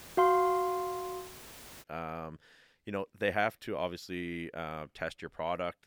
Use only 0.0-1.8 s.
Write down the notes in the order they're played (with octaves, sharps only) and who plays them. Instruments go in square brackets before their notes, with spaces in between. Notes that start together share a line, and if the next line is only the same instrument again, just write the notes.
[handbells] F#4 F5 C6